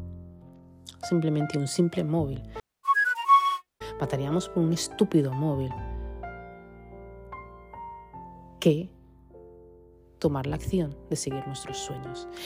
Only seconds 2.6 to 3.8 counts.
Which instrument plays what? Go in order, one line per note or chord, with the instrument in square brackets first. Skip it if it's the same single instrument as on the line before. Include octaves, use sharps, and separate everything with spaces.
[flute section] C#6
G#6
F#6
A#5
C#6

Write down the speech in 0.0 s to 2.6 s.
simplemente un simple móvil.